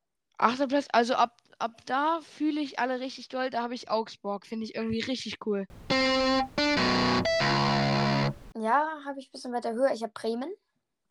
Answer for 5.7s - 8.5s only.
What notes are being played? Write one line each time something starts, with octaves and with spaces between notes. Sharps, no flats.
C4
D4
F#2 B2
E5
C#2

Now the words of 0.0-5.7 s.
Achter Platz, also ab, ab da fühle ich alle richtig doll. Da habe ich Augsburg, finde ich irgendwie richtig cool.